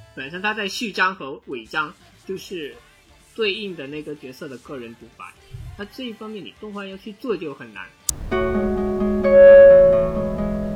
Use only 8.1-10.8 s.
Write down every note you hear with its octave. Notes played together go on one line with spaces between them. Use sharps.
A2 F#4
G#3
G#3
G#3
G#3 C#5
A2
E3
A2
G#3
G#3